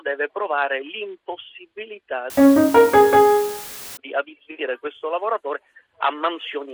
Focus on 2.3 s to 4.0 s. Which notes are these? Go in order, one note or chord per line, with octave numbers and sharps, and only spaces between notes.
C#4
D#4
A#4
G#4
G#4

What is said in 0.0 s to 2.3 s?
deve provare l'impossibilità